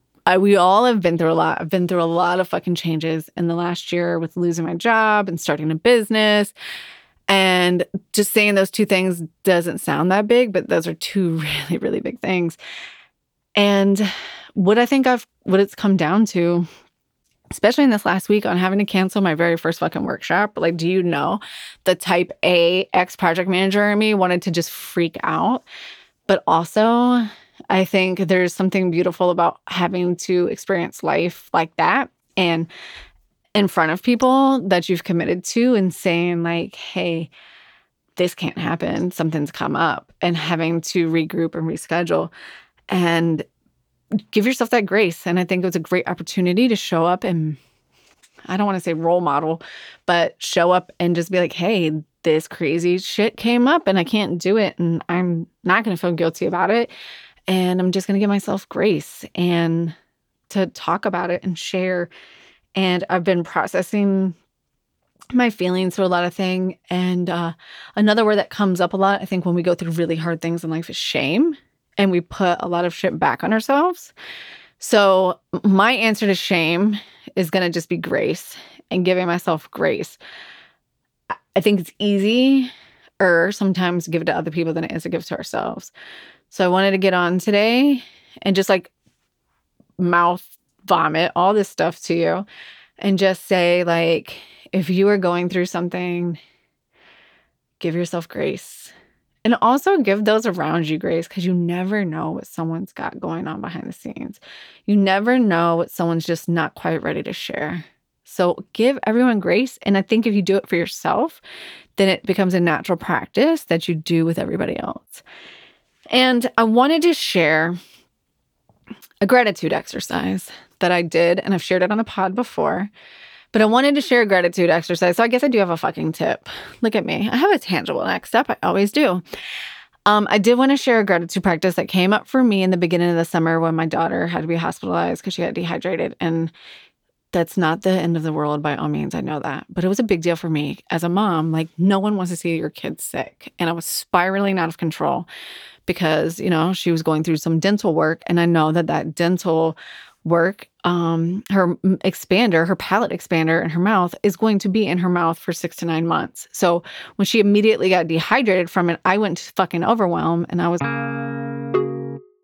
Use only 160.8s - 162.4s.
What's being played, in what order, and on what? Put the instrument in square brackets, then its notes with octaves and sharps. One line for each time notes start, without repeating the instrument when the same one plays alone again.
[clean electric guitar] C#3 A#3
[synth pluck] F#4 G#4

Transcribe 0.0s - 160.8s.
I, we all have been through a lot. I've been through a lot of fucking changes in the last year with losing my job and starting a business. And just saying those two things doesn't sound that big, but those are two really, really big things. And what I think I've, what it's come down to, especially in this last week on having to cancel my very first fucking workshop, like, do you know the type A ex project manager in me wanted to just freak out? But also, I think there's something beautiful about having to experience life like that and in front of people that you've committed to and saying, like, hey, this can't happen. Something's come up, and having to regroup and reschedule and give yourself that grace. And I think it was a great opportunity to show up and I don't want to say role model, but show up and just be like, hey, this crazy shit came up and I can't do it. And I'm not going to feel guilty about it. And I'm just going to give myself grace and to talk about it and share. And I've been processing my feelings through a lot of things. And uh, another word that comes up a lot, I think, when we go through really hard things in life is shame. And we put a lot of shit back on ourselves. So, my answer to shame is going to just be grace and giving myself grace. I think it's easy or sometimes give it to other people than it is to give to ourselves. So I wanted to get on today and just like mouth vomit all this stuff to you and just say, like, if you are going through something, give yourself grace. And also give those around you grace because you never know what someone's got going on behind the scenes. You never know what someone's just not quite ready to share. So give everyone grace. And I think if you do it for yourself, then it becomes a natural practice that you do with everybody else. And I wanted to share a gratitude exercise that I did, and I've shared it on the pod before. But I wanted to share a gratitude exercise. So I guess I do have a fucking tip. Look at me. I have a tangible next step. I always do. Um, I did want to share a gratitude practice that came up for me in the beginning of the summer when my daughter had to be hospitalized because she got dehydrated. And that's not the end of the world by all means. I know that. But it was a big deal for me as a mom. Like, no one wants to see your kid sick. And I was spiraling out of control because, you know, she was going through some dental work. And I know that that dental work, um, her expander, her palate expander in her mouth is going to be in her mouth for six to nine months. So when she immediately got dehydrated from it, I went to fucking overwhelm and I was